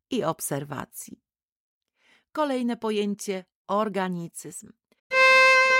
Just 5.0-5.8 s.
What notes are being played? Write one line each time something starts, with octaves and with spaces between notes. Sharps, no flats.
C5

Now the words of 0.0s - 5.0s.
i obserwacji. Kolejne pojęcie organicyzm.